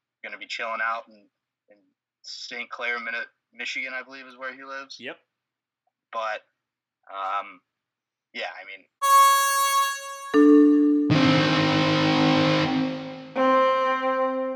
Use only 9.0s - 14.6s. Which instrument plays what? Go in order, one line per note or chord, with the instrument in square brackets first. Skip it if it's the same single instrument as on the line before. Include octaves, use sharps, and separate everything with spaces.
[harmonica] C#5 C#6
[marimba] D4 A4
[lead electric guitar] D#3 C4
[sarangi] C4